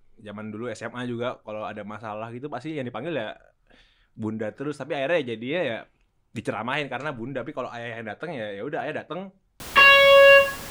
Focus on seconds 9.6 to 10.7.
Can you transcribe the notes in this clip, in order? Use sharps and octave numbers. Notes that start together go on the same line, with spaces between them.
C#5